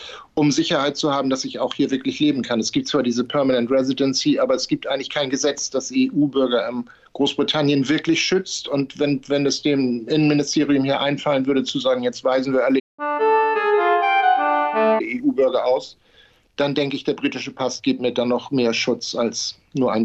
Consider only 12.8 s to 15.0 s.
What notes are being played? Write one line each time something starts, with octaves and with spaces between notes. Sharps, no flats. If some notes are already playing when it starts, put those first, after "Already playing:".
D4
A4
G#4
F4
G5
F#5
D4
A3